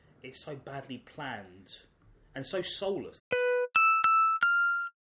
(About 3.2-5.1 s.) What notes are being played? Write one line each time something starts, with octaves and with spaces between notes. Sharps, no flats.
B4
E6
E6
F6